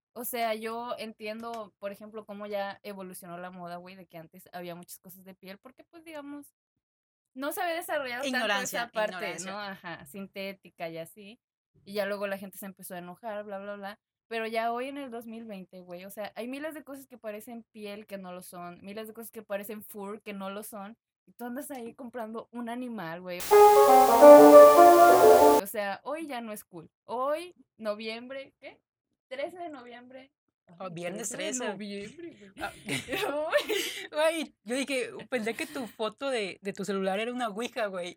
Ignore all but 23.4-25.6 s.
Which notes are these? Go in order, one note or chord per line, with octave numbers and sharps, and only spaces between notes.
G#4
C#5
C4
A#3
D4
D3
D5
F4
F5
B2
F2
D4